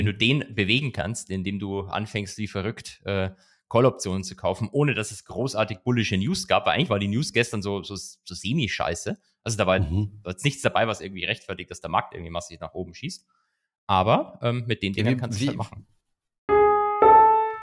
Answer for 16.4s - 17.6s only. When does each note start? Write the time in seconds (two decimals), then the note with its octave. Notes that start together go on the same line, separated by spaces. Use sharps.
16.49 G#4
17.02 A4